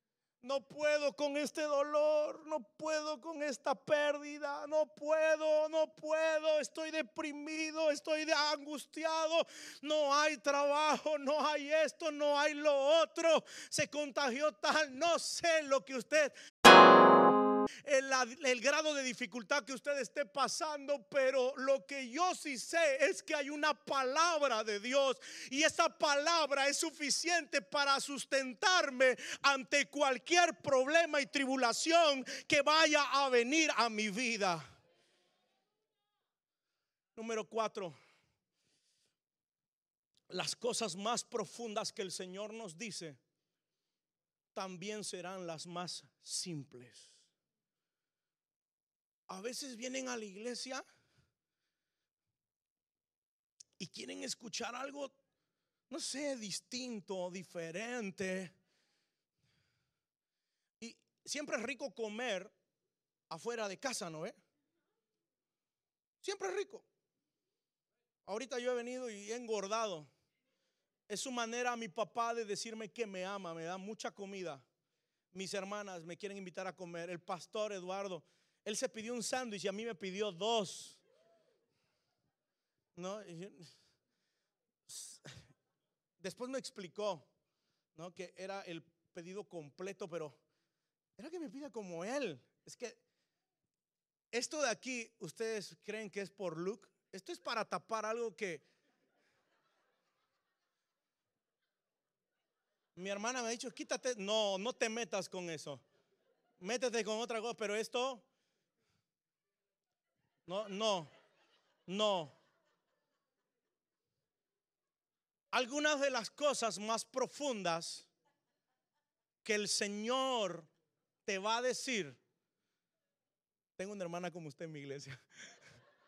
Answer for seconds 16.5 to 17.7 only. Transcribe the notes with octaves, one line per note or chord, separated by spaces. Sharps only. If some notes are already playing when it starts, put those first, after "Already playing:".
A#2 E3 F#3 G#3 C4 G#5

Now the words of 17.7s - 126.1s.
el, grado de dificultad que usted esté pasando, pero lo que yo sí sé es que hay una palabra de Dios y esa palabra es suficiente para sustentarme ante cualquier problema y tribulación que vaya a venir a mi vida. Número cuatro, las cosas más profundas que el Señor nos dice también serán las más simples. A veces vienen a la iglesia y quieren escuchar algo, no sé, distinto, diferente siempre es rico comer afuera de casa, ¿no ve? Siempre es rico. Ahorita yo he venido y he engordado. Es su manera mi papá de decirme que me ama, me da mucha comida. Mis hermanas me quieren invitar a comer. El pastor Eduardo, él se pidió un sándwich y a mí me pidió dos. ¿No? Después me explicó, ¿no? Que era el pedido completo, pero era que me pida como él. Es que esto de aquí, ustedes creen que es por look. Esto es para tapar algo que mi hermana me ha dicho, quítate. No, no te metas con eso. Métete con otra cosa, pero esto, no, no, no. Algunas de las cosas más profundas que el Señor te va a decir, tengo una hermana como usted en mi iglesia.